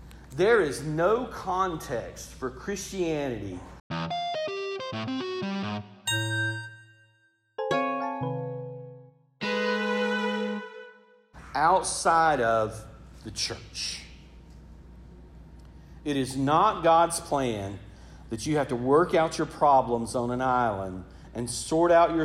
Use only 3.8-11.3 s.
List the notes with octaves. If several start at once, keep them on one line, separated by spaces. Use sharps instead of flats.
E2
F5
D#5
G4
C5
A2
C4
F#4
G3
G#2
A2 A#5 G6
A4 C5 G#5
C4 C#5 F5 D#7
F5 G#5 A5
C3 D#3 B4
G#3 A4 B4